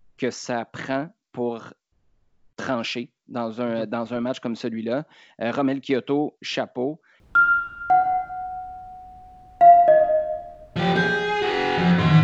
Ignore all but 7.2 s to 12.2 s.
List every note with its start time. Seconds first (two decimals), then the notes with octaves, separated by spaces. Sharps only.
7.35 F6
7.90 F#5
9.61 F5
9.88 D#5
10.76 F3 G4
10.96 G#4 G6
11.42 F#4 G#4
11.78 F2
11.98 A2 D#3 E3 D#4 C6